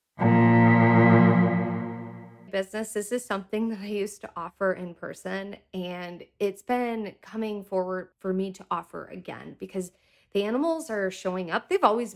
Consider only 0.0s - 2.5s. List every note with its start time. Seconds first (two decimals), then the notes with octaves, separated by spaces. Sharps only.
0.20 A#2 F3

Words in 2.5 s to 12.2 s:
business, this is something that I used to offer in person, and it's been coming forward for me to offer again because the animals are showing up. They've always